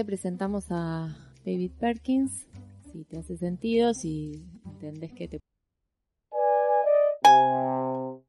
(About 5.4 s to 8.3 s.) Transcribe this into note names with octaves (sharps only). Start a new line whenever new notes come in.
B4 D5 G#5
D5 D#5
C3 G#5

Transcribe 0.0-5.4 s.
presentamos a David Perkins. Si te hace sentido, si entendés que te